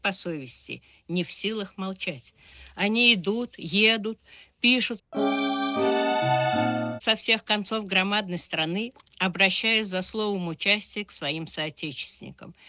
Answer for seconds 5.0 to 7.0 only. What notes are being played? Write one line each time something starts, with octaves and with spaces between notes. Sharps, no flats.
G#3 C#4 E5 G5 D6
A#3 G4 D#5 F#5 A5
C3 E4
A#2 C4 D#4 F6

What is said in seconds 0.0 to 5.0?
по совести, не в силах молчать. Они идут, едут, пишут